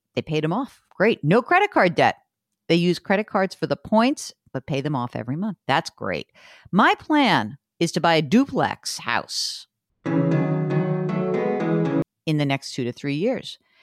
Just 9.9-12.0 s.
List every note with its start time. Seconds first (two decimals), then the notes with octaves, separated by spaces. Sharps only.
10.06 C#3 E3
10.31 D#3 F#3
10.70 D#3 F#3
11.09 F#3 A3
11.34 G#3 B3
11.60 E3 G#3
11.85 C#3 E3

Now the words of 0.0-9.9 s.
They paid him off. Great. No credit card debt. They use credit cards for the points, but pay them off every month. That's great. My plan is to buy a duplex house